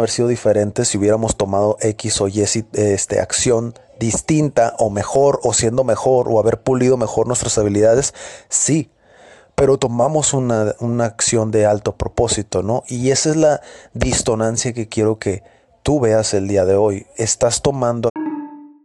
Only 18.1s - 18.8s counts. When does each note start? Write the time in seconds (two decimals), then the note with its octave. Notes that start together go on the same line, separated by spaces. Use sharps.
18.16 D#4
18.26 D4